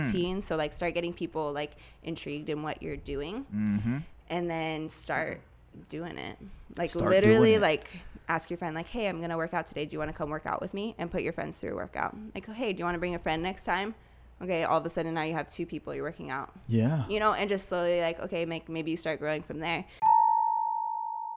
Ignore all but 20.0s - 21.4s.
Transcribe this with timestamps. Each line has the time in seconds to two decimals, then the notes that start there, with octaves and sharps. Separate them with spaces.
20.02 A5 A#5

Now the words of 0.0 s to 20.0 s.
routine. So like, start getting people like intrigued in what you're doing, Mm-hmm. and then start doing it. Like Start literally, it. like ask your friend, like, hey, I'm gonna work out today. Do you want to come work out with me? And put your friends through a workout. Like, hey, do you want to bring a friend next time? Okay, all of a sudden now you have two people you're working out Yeah. you know and just slowly like okay make maybe you start growing from there